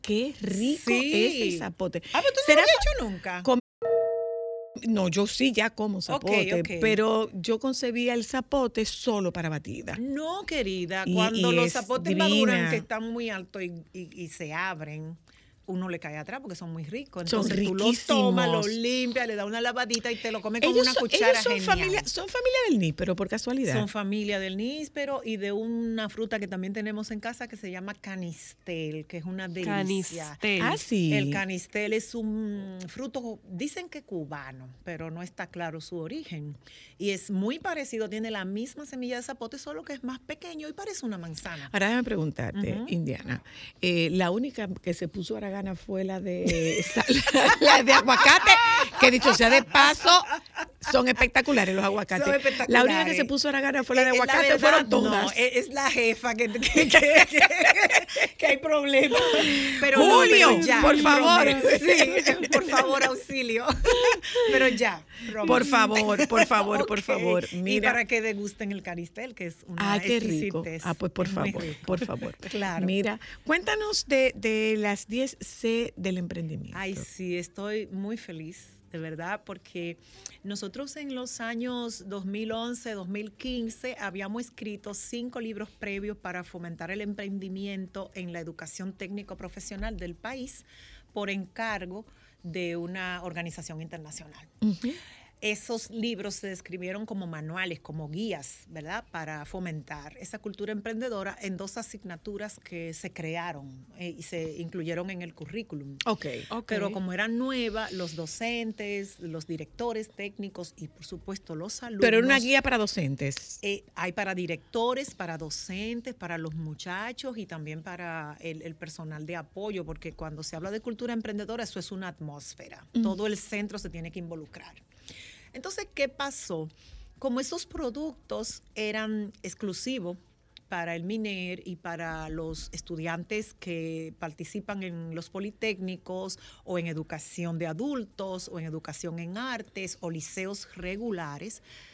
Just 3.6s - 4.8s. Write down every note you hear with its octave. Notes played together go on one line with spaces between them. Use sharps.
A#4 E5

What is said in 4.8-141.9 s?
No, yo sí ya como zapote, ok. pero yo concebía el zapote solo para batida. No, querida, Y- cuando y los es zapotes maduran, que están muy altos y se abren, uno le cae atrás porque son muy ricos. Son Entonces tú lo tomas, lo riquísimos. limpias, le das una lavadita y te lo comes con una son- cuchara ellos son, genial. familia, son familia del níspero, por casualidad. Son familia del níspero y de una fruta que también tenemos en casa que se llama canistel, que es una delicia. Canistel. Ah, sí. El canistel es un fruto, dicen que cubano, pero no está claro su origen. Y es muy parecido, tiene la misma semilla de zapote, solo que es más pequeño y parece una manzana. Ahora déjame preguntarte. Indiana. eh, la única que se puso Aragana fue la de la de aguacate, que dicho sea de paso, son espectaculares los aguacates. Son La única que se puso Aragana fue la de aguacate, verdad, fueron todas. No, es, es la jefa que, que, que- hay problemas. Pero no, Julio, pero ya, por favor. Sí, por favor, auxilio. Pero ya. promise. Por favor, por favor, por favor. Y Mira. para que degusten el caristel, que es una Ah, qué rico. Ah, pues por favor, por favor. Claro. Mira, cuéntanos de, de las 10 C del emprendimiento. Ay, sí, estoy muy feliz, de verdad, porque nosotros en los años 2011, 2015 habíamos escrito cinco libros previos para fomentar el emprendimiento en la educación técnico profesional del país por encargo de una organización internacional. Esos libros se describieron como manuales, como guías, ¿verdad? Para fomentar esa cultura emprendedora en dos asignaturas que se crearon eh, y se incluyeron en el currículum. Ok. Ok. Pero como era nueva, los docentes, los directores técnicos y por supuesto los alumnos. Pero era una guía para docentes. eh, hay para directores, para docentes, para los muchachos y también para el, el personal de apoyo, porque cuando se habla de cultura emprendedora, eso es una atmósfera. Todo el centro se tiene que involucrar. Entonces, ¿qué pasó? Como esos productos eran exclusivos para el MINER y para los estudiantes que participan en los politécnicos o en educación de adultos o en educación en artes o liceos regulares,